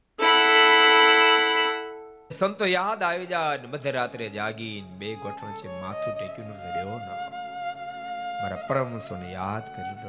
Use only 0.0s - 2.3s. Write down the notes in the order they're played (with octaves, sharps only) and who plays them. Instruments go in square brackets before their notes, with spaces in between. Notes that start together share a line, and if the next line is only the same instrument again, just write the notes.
[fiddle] E4 B5 [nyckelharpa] A4 F#5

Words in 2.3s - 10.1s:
સંતો યાદ આવી જાય મધ્યરાત્રે જાગીને, બે ગોઠણ છે માથું ટેક્યું રહ્યો ન. મારા પરમસોને યાદ કરી